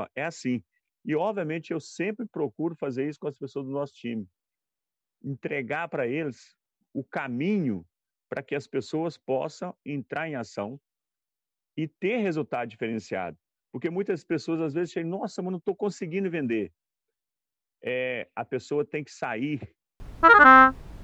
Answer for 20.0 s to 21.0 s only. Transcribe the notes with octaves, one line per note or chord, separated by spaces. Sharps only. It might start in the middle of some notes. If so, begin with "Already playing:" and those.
E4
A#4
G#4
D4
C4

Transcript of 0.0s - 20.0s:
ó, é assim. E obviamente eu sempre procuro fazer isso com as pessoas do nosso time entregar para eles o caminho para que as pessoas possam entrar em ação, e ter resultado diferenciado. Porque muitas pessoas às vezes chegam, nossa, mas não estou conseguindo vender. É, a pessoa tem que sair